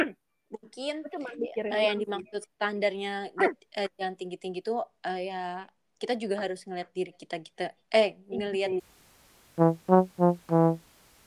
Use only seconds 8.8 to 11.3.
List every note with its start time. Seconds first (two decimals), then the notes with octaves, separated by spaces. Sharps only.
9.59 E3
9.90 F#3
10.20 F3
10.51 E3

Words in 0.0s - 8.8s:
Mungkin cuma eh, yang dimaksud standarnya nggak- eh, yang tinggi-tinggi tuh eh, ya kita juga harus ngeliat diri kita kita eh ngeliat Iya.